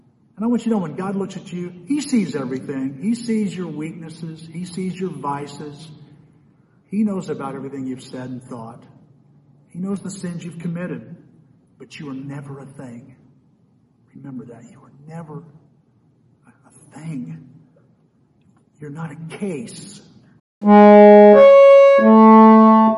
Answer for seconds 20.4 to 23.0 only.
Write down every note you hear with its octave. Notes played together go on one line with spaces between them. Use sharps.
G#3
C#5
A3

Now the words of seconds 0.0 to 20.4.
And I want you to know when God looks at you, He sees everything. He sees your weaknesses. He sees your vices. He knows about everything you've said and thought. He knows the sins you've committed. But you are never a thing. Remember that. You are never a thing. You're not a case.